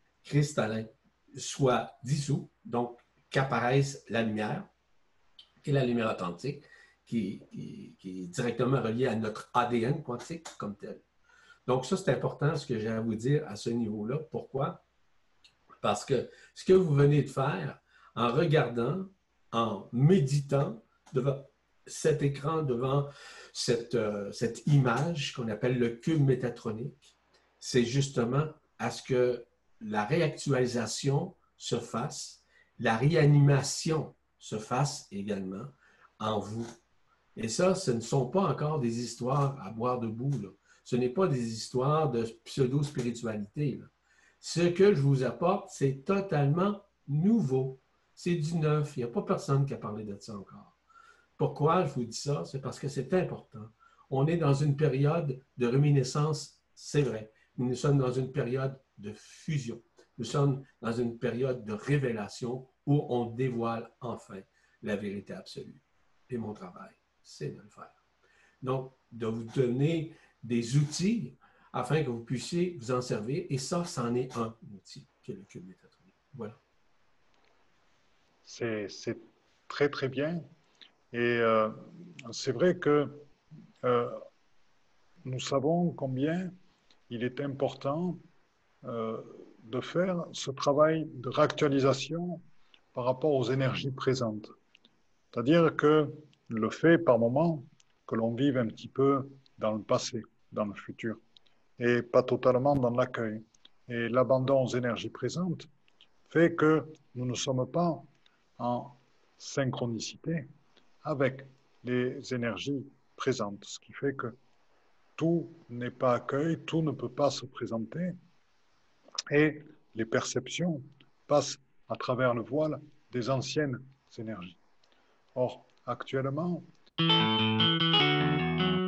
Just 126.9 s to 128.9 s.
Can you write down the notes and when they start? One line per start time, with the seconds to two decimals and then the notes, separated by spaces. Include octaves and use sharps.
126.99 E3
127.10 A4
127.20 A2
127.39 A2
127.60 E3
127.80 E3
127.93 G#4
128.00 D3 F#4
128.20 E2
128.39 E2
128.60 F#3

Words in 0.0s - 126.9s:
cristallin soit dissous, donc qu'apparaisse la lumière, qui est la lumière authentique, qui, est directement reliée à notre ADN quantique comme tel. Donc ça, c'est important ce que j'ai à vous dire à ce niveau-là. Pourquoi? Parce que ce que vous venez de faire en regardant, en méditant devant cet écran, devant euh, cette, image qu'on appelle le cube métatronique, c'est justement à ce que la réactualisation se fasse, la réanimation se fasse également en vous. Et ça, ce ne sont pas encore des histoires à boire debout. Ce n'est pas des histoires de pseudo-spiritualité. Ce que je vous apporte, c'est totalement nouveau. C'est du neuf. Il n'y a pas personne qui a parlé de ça encore. Pourquoi je vous dis ça? C'est parce que c'est important. On est dans une période de réminiscence, c'est vrai, nous sommes dans une période de fusion. Nous sommes dans une période de révélation où on dévoile enfin la vérité absolue. Et mon travail, c'est de le faire. Donc, de vous donner des outils afin que vous puissiez vous en servir. Et ça, c'en est un outil qui le cube. Voilà. C'est très, très bien. Et euh, c'est vrai que euh, nous savons combien il est important euh, de faire ce travail de réactualisation par rapport aux énergies présentes. C'est-à-dire que le fait par moment que l'on vive un petit peu dans le passé, dans le futur, et pas totalement dans l'accueil. Et l'abandon aux énergies présentes fait que nous ne sommes pas en synchronicité avec les énergies présentes, ce qui fait que tout n'est pas accueil, tout ne peut pas se présenter, et les perceptions passent à travers le voile des anciennes énergies. Or, actuellement,